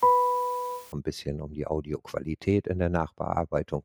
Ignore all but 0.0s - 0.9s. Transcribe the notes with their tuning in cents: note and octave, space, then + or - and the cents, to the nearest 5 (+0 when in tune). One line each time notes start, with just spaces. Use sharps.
B4 +0 B5 +0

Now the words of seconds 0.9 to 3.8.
ein bisschen um die Audioqualität in der Nachbearbeitung